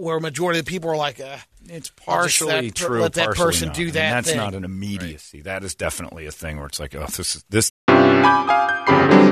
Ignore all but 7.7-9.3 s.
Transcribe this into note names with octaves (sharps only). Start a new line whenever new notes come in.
G2 C3 C#4 F4 G4 E5
G#5 B5 D6 G6
F5 G#5 D#6
G6
G1 F2 C#3 G4 B5 C7
D3 E3 F#3 G3 C4 D4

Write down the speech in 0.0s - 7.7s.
Where a majority of the people are like, uh, It's partially per- true. let that person not. do I mean, that that's thing. not an immediacy. That is definitely a thing where it's like, oh, this is this.